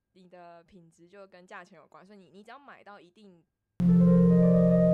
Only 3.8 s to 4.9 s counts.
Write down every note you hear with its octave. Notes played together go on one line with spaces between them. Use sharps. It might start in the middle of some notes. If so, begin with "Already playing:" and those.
Already playing: C3 F3
A4
C5
A#4
C5
D#5
D5
D#5
D#5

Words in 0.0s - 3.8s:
你的品质就跟价钱有关，所以你你只要买到一定。